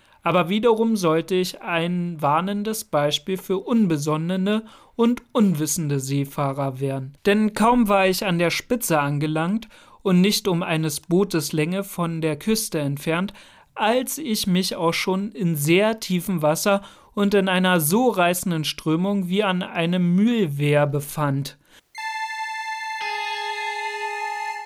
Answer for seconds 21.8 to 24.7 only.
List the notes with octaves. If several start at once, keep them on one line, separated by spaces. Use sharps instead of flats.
A5 C7
G#4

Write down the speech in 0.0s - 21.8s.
Aber wiederum sollte ich ein warnendes Beispiel für unbesonnene und unwissende Seefahrer werden. Denn kaum war ich an der Spitze angelangt und nicht um eines Bootes Länge von der Küste entfernt, als ich mich auch schon in sehr tiefem Wasser und in einer so reißenden Strömung wie an einem Mühlwehr befand.